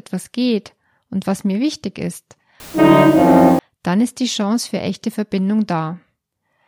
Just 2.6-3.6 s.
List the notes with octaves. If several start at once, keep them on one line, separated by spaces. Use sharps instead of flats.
D3 F#3 G3 D#4 E4
F#2 F3 C4 D#4 E4 C#5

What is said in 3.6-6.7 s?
dann ist die Chance für echte Verbindung da.